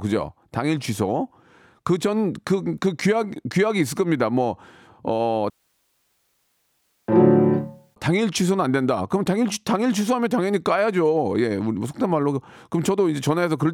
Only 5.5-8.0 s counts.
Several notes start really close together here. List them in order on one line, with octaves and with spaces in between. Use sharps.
A2 F3 F#3 D3